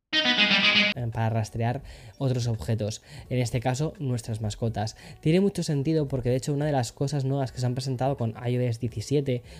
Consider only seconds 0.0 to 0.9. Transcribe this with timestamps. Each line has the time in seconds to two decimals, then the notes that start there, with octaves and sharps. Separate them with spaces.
0.13 D#4
0.25 B3
0.38 G#3
0.50 G3
0.63 G#3
0.75 G#3